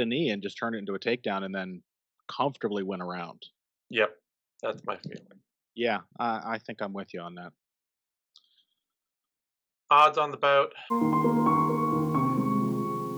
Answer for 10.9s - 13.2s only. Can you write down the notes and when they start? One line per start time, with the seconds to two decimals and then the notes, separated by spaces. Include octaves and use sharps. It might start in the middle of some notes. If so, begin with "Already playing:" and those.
Already playing: A#3 C6
11.01 D#3
11.13 C6
11.24 A#3
11.46 D#3 C#6
11.69 A#3
11.92 D#3
12.15 C3 C#6
12.37 G#3
12.60 F3
12.82 C3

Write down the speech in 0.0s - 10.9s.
a knee and just turn it into a takedown and then comfortably win around. Yep. That's my feeling. Yeah, I, I think I'm with you on that. Odds on the bout.